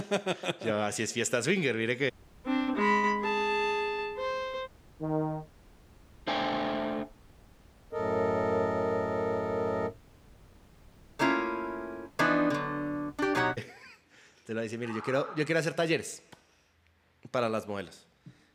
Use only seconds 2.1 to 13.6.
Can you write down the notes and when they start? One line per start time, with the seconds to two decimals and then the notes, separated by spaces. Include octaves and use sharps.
2.46 C4 D4
2.76 G#3 B5
3.20 G#4 A5
4.17 C5
5.01 D#3
6.27 A3 D4 C5 E5 G5 G#5
7.93 F#2 A2 A4 A#4 D#5
11.19 A3 A#3 C#4 E4 F4
12.19 E3 F3 B3 D4 D#4
12.50 D3 F#3
13.19 D4 G4
13.35 B2 F#3 D#4 G4 C#5 F#5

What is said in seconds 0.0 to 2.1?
yo, así es fiesta swinger, mire que.